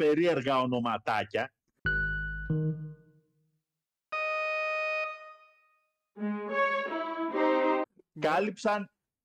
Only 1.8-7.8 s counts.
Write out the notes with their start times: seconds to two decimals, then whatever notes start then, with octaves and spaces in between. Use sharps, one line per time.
1.85 G#1 F#6
2.50 D#3
4.12 D#5
6.20 G#3
6.51 C#5
6.90 E4
7.32 C4 D#4 G4 C5